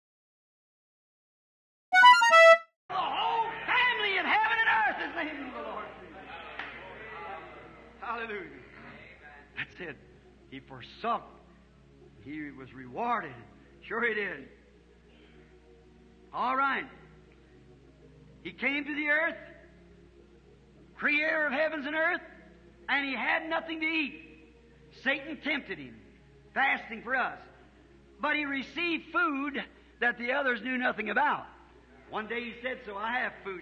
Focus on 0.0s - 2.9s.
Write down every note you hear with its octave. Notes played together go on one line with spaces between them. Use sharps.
F#5
B5
F6
A#5
E5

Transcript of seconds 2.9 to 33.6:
whole family in heaven and earth is named in the Lord. Hallelujah. That's it. He forsook. He was rewarded. Sure he did. All right. He came to the earth, creator of heavens and earth, and he had nothing to eat. Satan tempted him, fasting for us. But he received food that the others knew nothing about. One day he said, So I have food.